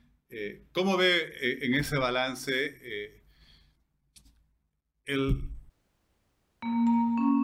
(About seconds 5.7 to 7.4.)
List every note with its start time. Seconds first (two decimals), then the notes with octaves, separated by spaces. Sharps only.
6.62 A#3
6.87 A#5
7.18 C#4